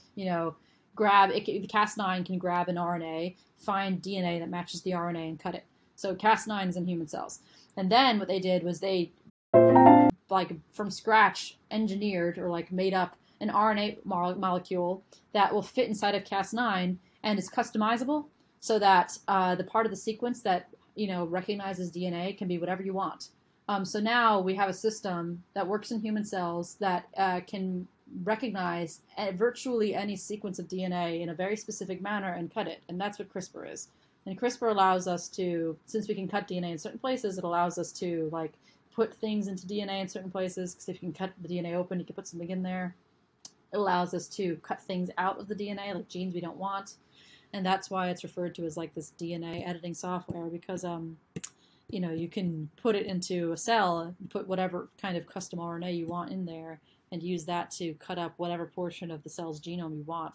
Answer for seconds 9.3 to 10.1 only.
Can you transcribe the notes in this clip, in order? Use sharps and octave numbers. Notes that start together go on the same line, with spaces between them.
A#2 C5 E5
C4
G5 A#5
D4 F5 A5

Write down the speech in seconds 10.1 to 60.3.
like, from scratch, engineered or like made up an RNA mo- molecule that will fit inside of Cas9 and is customizable so that uh, the part of the sequence that you know recognizes DNA can be whatever you want. Um, so now we have a system that works in human cells that uh, can recognize virtually any sequence of DNA in a very specific manner and cut it. And that's what CRISPR is. And CRISPR allows us to, since we can cut DNA in certain places, it allows us to like put things into DNA in certain places. Because if you can cut the DNA open, you can put something in there. It allows us to cut things out of the DNA, like genes we don't want. And that's why it's referred to as like this DNA editing software because um, you know, you can put it into a cell, put whatever kind of custom RNA you want in there, and use that to cut up whatever portion of the cell's genome you want.